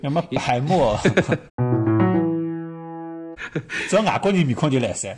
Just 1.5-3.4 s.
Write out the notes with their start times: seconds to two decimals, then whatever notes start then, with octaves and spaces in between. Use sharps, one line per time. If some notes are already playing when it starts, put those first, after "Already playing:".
1.58 B2
1.72 A2
1.87 A2
2.00 F#3
2.14 E3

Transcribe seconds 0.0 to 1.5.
那么白墨，